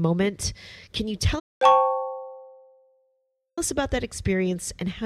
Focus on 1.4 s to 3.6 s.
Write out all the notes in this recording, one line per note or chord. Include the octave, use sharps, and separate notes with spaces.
C5 G5 A5 C#6